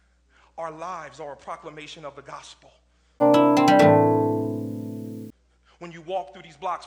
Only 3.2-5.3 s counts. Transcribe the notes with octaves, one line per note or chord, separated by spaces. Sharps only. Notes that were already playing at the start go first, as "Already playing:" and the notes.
Already playing: C3 A#3 C4 D4
E4
C4
G3
A2 E3 A3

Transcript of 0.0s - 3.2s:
Our lives are a proclamation of the gospel